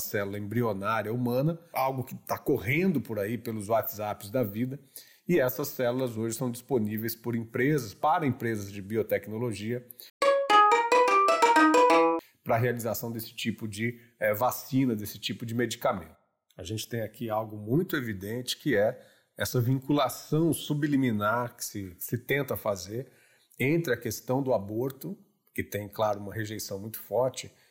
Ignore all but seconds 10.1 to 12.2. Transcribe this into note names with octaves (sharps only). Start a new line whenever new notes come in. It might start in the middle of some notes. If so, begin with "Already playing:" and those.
C#5
G#4
A#4
B4
G4
E5
A#4
D#4
B4
E3